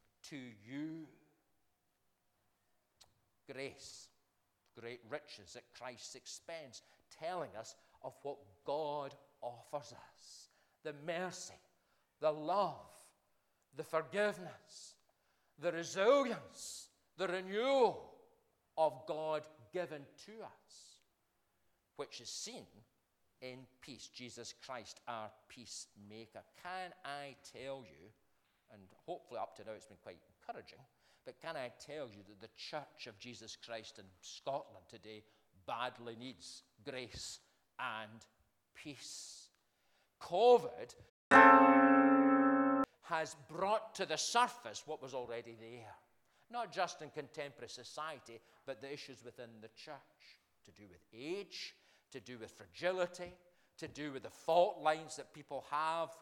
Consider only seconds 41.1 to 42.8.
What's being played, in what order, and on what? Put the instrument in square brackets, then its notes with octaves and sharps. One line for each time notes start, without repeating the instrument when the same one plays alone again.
[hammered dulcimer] C#3 C4 A4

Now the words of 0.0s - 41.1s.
to you. Grace, great riches at Christ's expense, telling us of what God offers us the mercy, the love, the forgiveness, the resilience, the renewal of God given to us, which is seen in peace. Jesus Christ, our peacemaker. Can I tell you, and hopefully up to now it's been quite encouraging, but can I tell you that the Church of Jesus Christ in Scotland today badly needs grace and peace? COVID